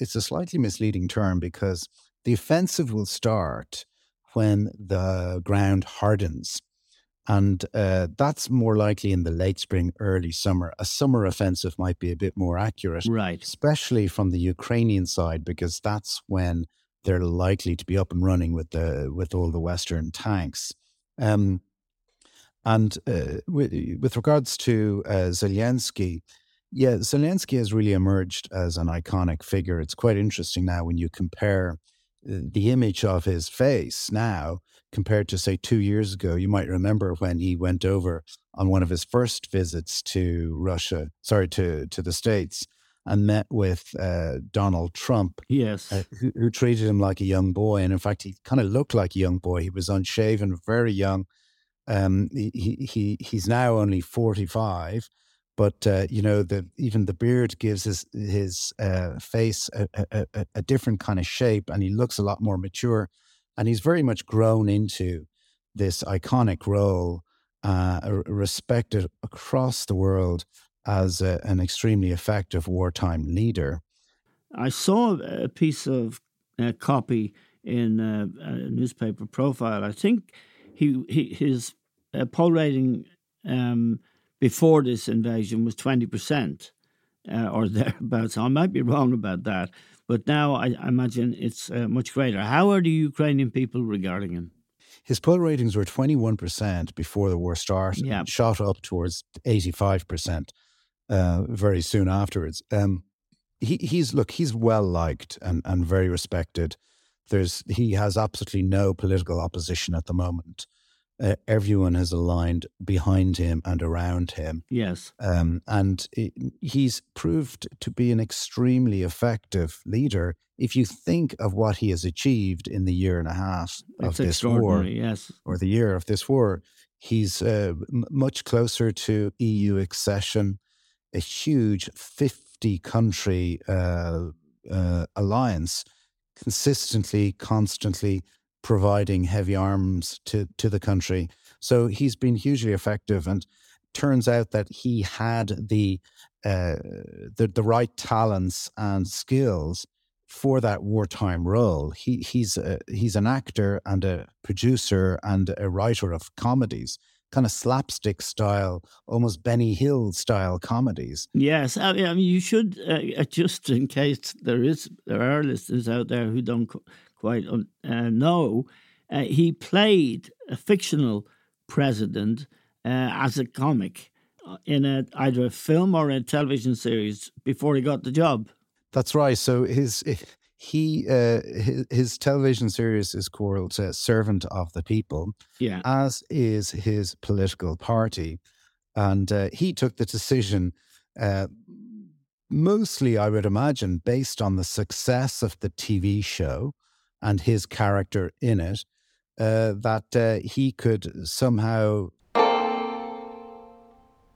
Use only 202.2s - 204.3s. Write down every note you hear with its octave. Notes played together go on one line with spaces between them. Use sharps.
A#3 C4 A4